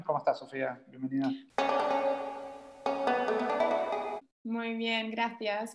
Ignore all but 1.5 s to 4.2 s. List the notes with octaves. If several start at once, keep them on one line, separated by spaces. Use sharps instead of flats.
C#4
D4
D4
C#4
C#4
B3
A3
B3
D4
E4
F#4
G#4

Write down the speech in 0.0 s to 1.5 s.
¿Cómo estás, Sofía? Bienvenida.